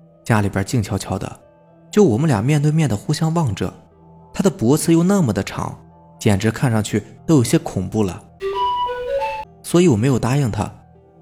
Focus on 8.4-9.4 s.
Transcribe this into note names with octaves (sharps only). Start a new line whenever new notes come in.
G4
B5
B4
C#5
A5